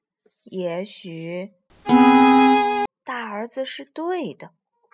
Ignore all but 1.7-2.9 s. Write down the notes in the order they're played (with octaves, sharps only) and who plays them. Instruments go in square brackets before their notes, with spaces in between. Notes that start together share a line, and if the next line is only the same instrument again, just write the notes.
[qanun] B3 [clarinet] C4 [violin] G#4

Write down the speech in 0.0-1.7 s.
也许